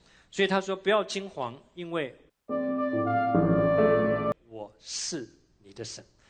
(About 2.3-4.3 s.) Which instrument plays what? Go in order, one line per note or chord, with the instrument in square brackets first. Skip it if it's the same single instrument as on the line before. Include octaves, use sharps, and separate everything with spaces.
[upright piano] C4 [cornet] D5
[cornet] D5
[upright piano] A2
[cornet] F5
[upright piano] A1 [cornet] D5
[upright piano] A3